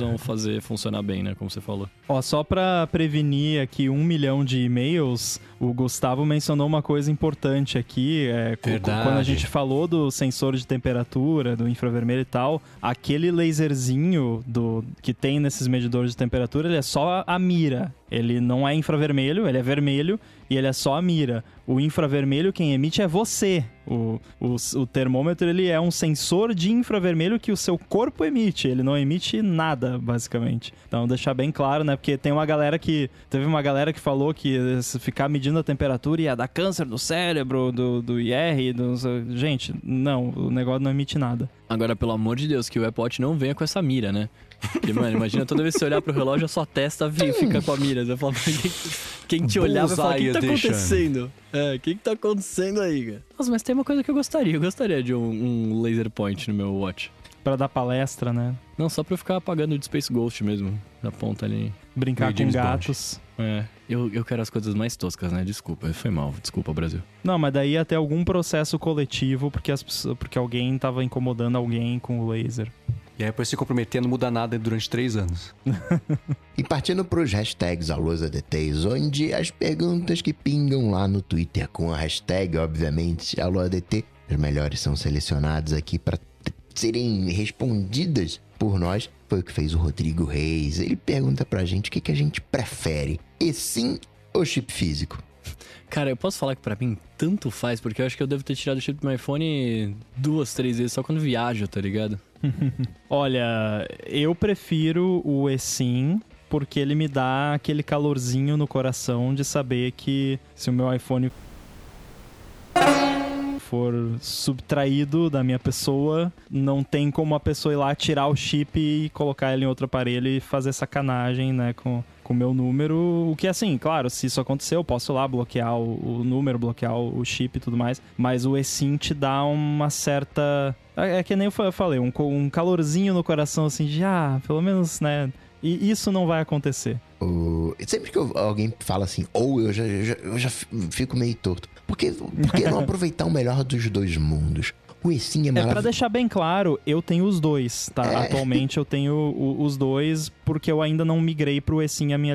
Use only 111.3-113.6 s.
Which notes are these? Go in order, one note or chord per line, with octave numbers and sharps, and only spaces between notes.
F4
C4
C#4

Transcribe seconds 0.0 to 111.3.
vão fazer funcionar bem, né? Como você falou. Ó, só pra prevenir aqui um milhão de e-mails, o Gustavo mencionou uma coisa importante aqui. É. Quando a gente falou do sensor de temperatura, do infravermelho e tal, aquele laserzinho do, que tem nesses medidores de temperatura, ele é só a mira. Ele não é infravermelho, ele é vermelho e ele é só a mira. O infravermelho quem emite é você. O, o, o termômetro ele é um sensor de infravermelho que o seu corpo emite. Ele não emite nada, basicamente. Então deixar bem claro, né? Porque tem uma galera que. Teve uma galera que falou que ficar medindo a temperatura ia dar câncer no cérebro, do, do IR. Do, gente, não, o negócio não emite nada. Agora, pelo amor de Deus, que o Apple Watch não venha com essa mira, né? Porque, mano, imagina toda vez que você olhar pro relógio, a sua testa vi- fica com a mira. Você fala, quem, quem te olhar vai falar, o que, que tá Bullseye edition." acontecendo? É, o que, que tá acontecendo aí, cara? Nossa, mas tem uma coisa que eu gostaria. Eu gostaria de um, um laser point no meu watch. Pra dar palestra, né? Não, só pra eu ficar apagando de Space Ghost mesmo. Na ponta ali. Brincar com gatos. É, eu, eu quero as coisas mais toscas, né? Desculpa, foi mal. Desculpa, Brasil. Não, mas daí ia ter algum processo coletivo porque, as, porque alguém tava incomodando alguém com o laser. E aí, depois se comprometer a não mudar nada durante três anos. E partindo para os hashtags AluaDTs, onde as perguntas que pingam lá no Twitter com a hashtag, obviamente, AluaDT, as melhores são selecionadas aqui para serem respondidas por nós. Foi o que fez o Rodrigo Reis. Ele pergunta pra gente o que, que a gente prefere, e sim ou chip físico? Cara, eu posso falar que pra mim tanto faz, porque eu acho que eu devo ter tirado o chip do meu iPhone duas, três vezes só quando viajo, tá ligado? Olha, eu prefiro o eSIM porque ele me dá aquele calorzinho no coração de saber que se o meu iPhone